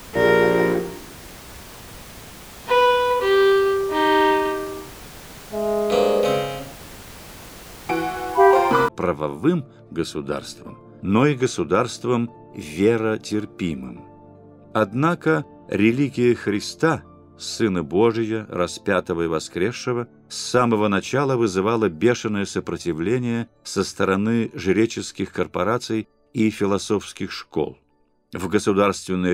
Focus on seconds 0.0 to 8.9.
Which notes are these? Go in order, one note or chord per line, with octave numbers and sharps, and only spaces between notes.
A#1 F4 G4 G#4 A#4 D5
B4
G4
D#4 G4
G#3 E5
G2 A#3 B4 C5 D5
C#3 C4
E3 F#4 D7
G4 F5 B5
F4 C5 G5 A#5
C3 A#4 B5 D6 F#6